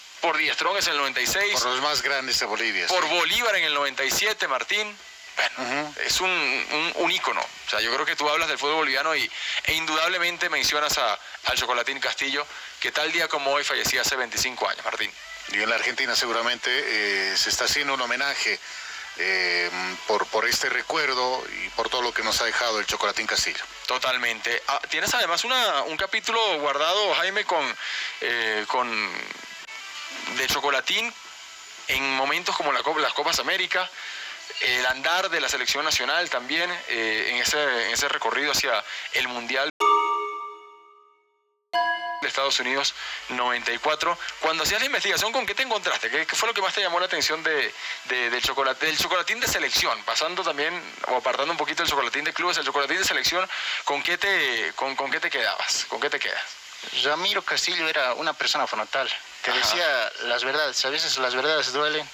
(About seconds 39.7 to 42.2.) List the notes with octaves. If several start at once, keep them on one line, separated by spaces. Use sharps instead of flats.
G#4 A#5 D6 D#6 C#7
F5 B5 G#6